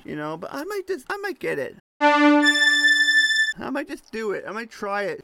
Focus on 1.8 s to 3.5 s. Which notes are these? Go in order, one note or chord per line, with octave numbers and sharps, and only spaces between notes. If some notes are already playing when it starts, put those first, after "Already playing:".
D4
A6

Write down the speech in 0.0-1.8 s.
You know, but I might just, I might get it.